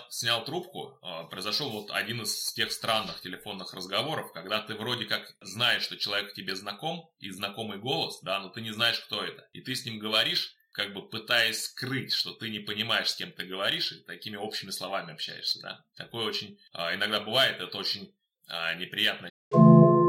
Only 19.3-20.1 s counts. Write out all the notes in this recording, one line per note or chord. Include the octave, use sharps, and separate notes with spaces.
C#3 E3 A3 F4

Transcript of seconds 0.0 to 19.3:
снял трубку, а, произошел вот один из тех странных телефонных разговоров, когда ты вроде как знаешь, что человек тебе знаком, и знакомый голос, да, но ты не знаешь, кто это. И ты с ним говоришь, как бы пытаясь скрыть, что ты не понимаешь, с кем ты говоришь, и такими общими словами общаешься, да. Такое очень а, иногда бывает, это очень неприятное